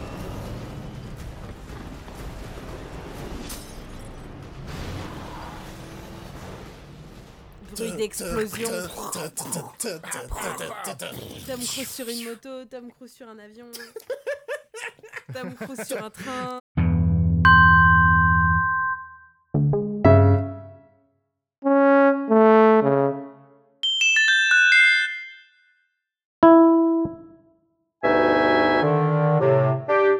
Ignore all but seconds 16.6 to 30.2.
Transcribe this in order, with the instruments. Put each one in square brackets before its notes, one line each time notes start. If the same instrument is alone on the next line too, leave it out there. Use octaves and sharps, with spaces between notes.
[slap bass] E2 G2 B2
[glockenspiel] C6 G6
[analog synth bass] D2
G#3
[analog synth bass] G2 [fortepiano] C#3 E5
[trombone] C#4
A3
C#3
[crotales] G7
E7
A6
G6
F#6
C7
[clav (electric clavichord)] E4
[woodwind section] D2 G2 B2 D#4 E5 G#5
D3 D#3
A2 C3
D4 G4